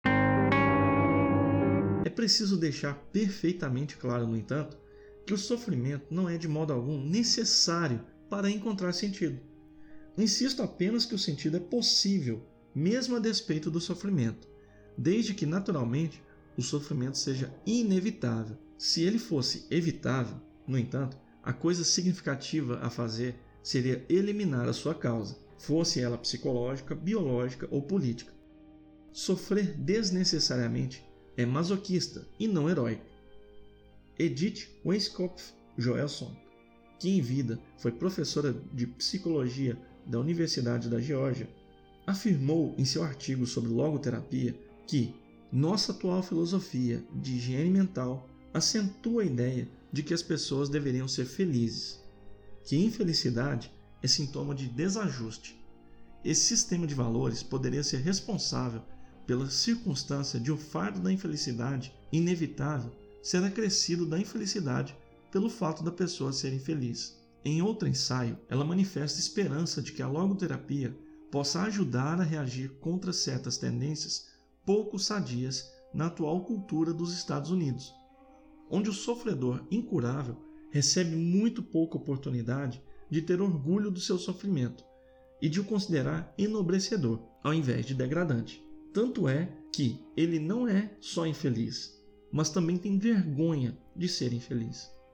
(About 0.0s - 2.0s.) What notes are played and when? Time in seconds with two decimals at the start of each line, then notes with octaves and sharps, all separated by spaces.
0.05 G#1 C4
0.37 G3
0.52 C#4
0.68 G2
1.00 E3
1.30 G#1
1.61 G3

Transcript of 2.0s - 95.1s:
É preciso deixar perfeitamente claro, no entanto, que o sofrimento não é de modo algum necessário para encontrar sentido. Insisto apenas que o sentido é possível, mesmo a despeito do sofrimento, desde que naturalmente o sofrimento seja inevitável. Se ele fosse evitável, no entanto, a coisa significativa a fazer seria eliminar a sua causa, fosse ela psicológica, biológica ou política. sofrer desnecessariamente é masoquista e não heróico. Edith Weiskopf Joelson, que em vida foi professora de psicologia da Universidade da Geórgia, afirmou em seu artigo sobre logoterapia que nossa atual filosofia de higiene mental acentua a ideia de que as pessoas deveriam ser felizes, que infelicidade é sintoma de desajuste. Esse sistema de valores poderia ser responsável pela circunstância de o fardo da infelicidade inevitável ser acrescido da infelicidade pelo fato da pessoa ser infeliz. Em outro ensaio, ela manifesta esperança de que a logoterapia possa ajudar a reagir contra certas tendências pouco sadias na atual cultura dos Estados Unidos, onde o sofredor incurável recebe muito pouca oportunidade de ter orgulho do seu sofrimento e de o considerar enobrecedor, ao invés de degradante. Tanto é que ele não é só infeliz, mas também tem vergonha de ser infeliz.